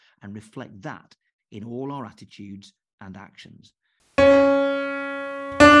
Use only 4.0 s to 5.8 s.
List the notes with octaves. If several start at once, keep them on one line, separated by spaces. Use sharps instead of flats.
C#4
D4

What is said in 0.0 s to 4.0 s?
and reflect that in all our attitudes and actions.